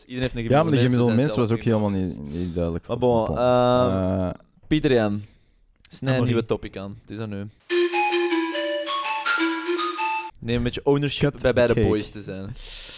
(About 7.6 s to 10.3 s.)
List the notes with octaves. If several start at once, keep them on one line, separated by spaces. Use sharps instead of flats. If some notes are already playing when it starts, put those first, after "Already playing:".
F4
G#5
F4
E4
D5
C#6
A5
F6
E4
F4
D#6
A5